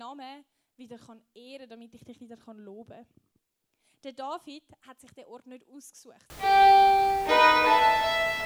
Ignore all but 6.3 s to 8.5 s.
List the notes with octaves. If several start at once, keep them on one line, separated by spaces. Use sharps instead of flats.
G4
D#4 B4
E5 A5
E5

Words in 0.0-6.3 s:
Namen wieder kann ehren, damit ich dich wieder kann loben kann. Der David hat sich den Ort nicht ausgesucht,